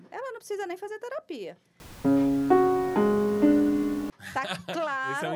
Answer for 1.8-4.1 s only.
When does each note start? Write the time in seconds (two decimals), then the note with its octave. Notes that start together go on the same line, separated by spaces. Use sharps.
2.04 C#3
2.50 F#4
2.96 G#3
3.42 D4